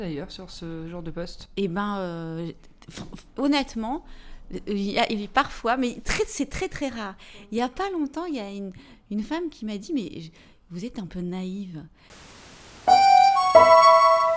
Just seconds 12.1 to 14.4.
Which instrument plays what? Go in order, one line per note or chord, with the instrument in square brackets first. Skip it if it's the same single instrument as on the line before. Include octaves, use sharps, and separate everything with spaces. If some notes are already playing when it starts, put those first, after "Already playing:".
[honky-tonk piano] F#5 [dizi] G5
[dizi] C#6
[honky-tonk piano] E5 B5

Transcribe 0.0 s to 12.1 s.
d'ailleurs sur ce genre de poste? Eh ben, euh, f- honnêtement, il y a, il y a parfois, mais c'est très très rare. Il y a pas longtemps, il y a une, une femme qui m'a dit, mais je- vous êtes un peu naïve.